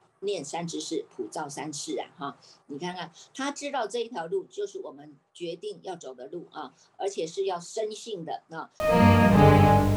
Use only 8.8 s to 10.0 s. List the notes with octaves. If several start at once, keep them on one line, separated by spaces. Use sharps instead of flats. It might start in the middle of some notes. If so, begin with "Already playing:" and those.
Already playing: D#5
G2 F3 A#3
G#1 G2 D3 G#3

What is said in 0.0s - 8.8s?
念三知识，普照三世啊！哈，你看看，他知道这一条路就是我们决定要走的路啊，而且是要深信的啊。